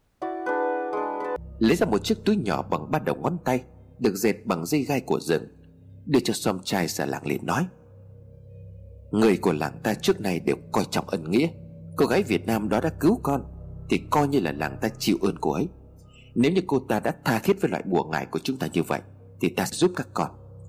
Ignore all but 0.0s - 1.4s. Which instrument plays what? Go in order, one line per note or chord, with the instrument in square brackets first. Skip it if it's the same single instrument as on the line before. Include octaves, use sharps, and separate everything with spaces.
[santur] E4 F#4 D5
D4 G#4 B4
G#3 D4
B4 A5